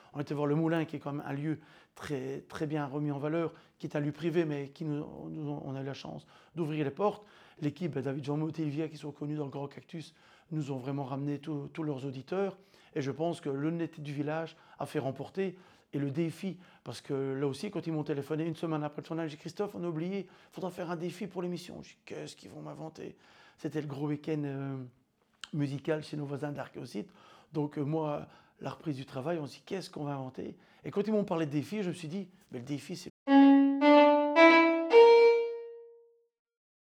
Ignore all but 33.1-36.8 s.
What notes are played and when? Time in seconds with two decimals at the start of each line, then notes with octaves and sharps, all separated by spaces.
33.28 C#4
33.82 D4
34.36 E4
34.90 A#4